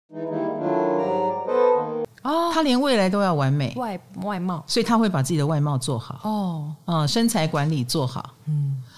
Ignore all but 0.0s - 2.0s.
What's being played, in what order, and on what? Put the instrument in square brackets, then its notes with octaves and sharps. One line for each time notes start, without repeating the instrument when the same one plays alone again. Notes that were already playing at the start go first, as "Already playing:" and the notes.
[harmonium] E3 G#3 D#4
D#3 G3 G#3 A#3 D#4 E4
D#3 F#3 A3 D4 E4 F4
G#2 F#3 G3 D5 A#5
B3 A4 B4 C5 D#5
D#3 A#3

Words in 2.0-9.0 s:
哦，他连未来都要完美外外貌，所以他会把自己的外貌做好哦，嗯，身材管理做好，嗯，